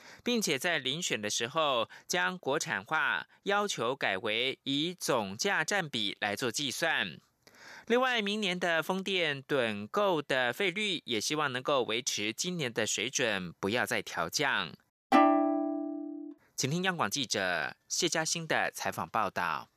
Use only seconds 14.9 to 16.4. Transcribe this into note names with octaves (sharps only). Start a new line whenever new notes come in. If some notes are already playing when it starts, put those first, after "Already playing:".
D4 E4 E5 G5